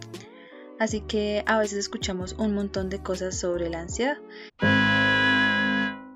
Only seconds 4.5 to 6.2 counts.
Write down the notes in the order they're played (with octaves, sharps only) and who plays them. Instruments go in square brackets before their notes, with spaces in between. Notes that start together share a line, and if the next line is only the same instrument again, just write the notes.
[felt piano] G#1 [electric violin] C4 B4 [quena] G#6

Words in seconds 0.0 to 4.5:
Así que a veces escuchamos un montón de cosas sobre la ansiedad.